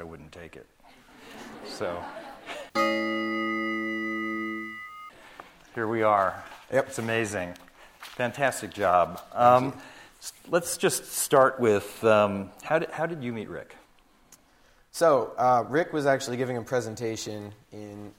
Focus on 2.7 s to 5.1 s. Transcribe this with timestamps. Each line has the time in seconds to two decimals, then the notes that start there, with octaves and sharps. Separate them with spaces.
2.76 A2 C#4 D#5 D#6 B6 C7